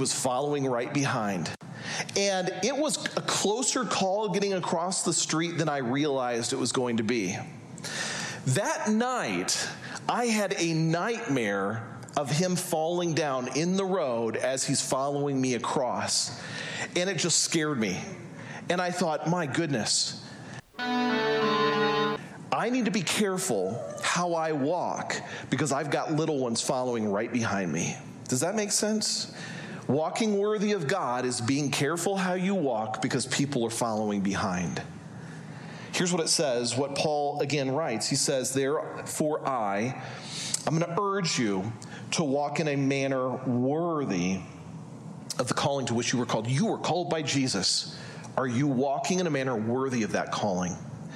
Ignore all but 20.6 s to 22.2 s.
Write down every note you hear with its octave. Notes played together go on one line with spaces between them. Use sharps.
D3 B3
A3
G#3
G#3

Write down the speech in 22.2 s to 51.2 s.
I need to be careful how I walk because I've got little ones following right behind me. Does that make sense? Walking worthy of God is being careful how you walk because people are following behind. Here's what it says, what Paul again writes. He says, Therefore, I, I'm going to urge you to walk in a manner worthy of the calling to which you were called. You were called by Jesus are you walking in a manner worthy of that calling?